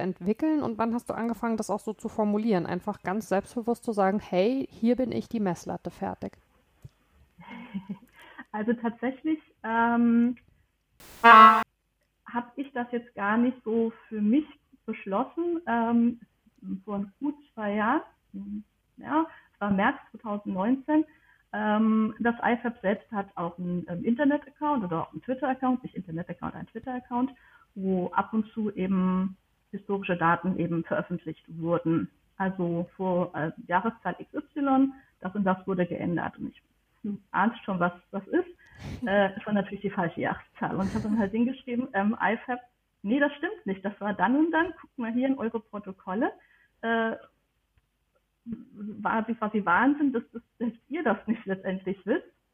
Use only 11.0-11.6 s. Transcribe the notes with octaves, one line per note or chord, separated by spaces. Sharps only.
A#3
A3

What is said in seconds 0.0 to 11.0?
entwickeln und wann hast du angefangen, das auch so zu formulieren? Einfach ganz selbstbewusst zu sagen, hey, hier bin ich die Messlatte fertig. Also tatsächlich ähm,